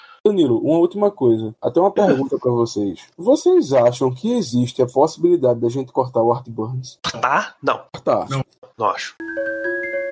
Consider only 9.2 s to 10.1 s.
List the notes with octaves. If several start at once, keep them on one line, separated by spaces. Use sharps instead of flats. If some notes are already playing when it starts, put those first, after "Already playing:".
Already playing: E4 G#6
G6
C#5
G6
F4 G#6
C7
C#5